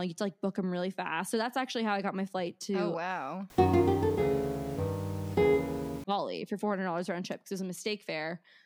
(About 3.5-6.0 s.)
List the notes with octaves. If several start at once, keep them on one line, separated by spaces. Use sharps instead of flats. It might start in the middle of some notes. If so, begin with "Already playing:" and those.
F#2 D#3 F#4
F4
G4
A4
D2 C#3 E3 G#4
G2 D#3
D#2 C#3 E3 G#4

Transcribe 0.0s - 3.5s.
You have to like book them really fast. So that's actually how I got my flight to oh, wow.